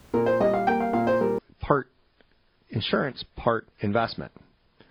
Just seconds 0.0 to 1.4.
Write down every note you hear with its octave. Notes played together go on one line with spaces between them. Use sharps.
A#2 A#4
C5
G3 D#5
F5
A#3 G5
F5
A#2 F5
C5
G3 A#4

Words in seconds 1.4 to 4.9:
part insurance, part investment.